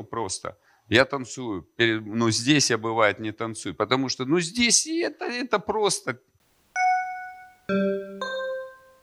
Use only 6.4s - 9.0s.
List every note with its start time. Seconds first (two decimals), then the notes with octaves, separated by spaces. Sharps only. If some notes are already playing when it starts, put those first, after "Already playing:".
6.76 F#5
7.69 G3
8.21 C5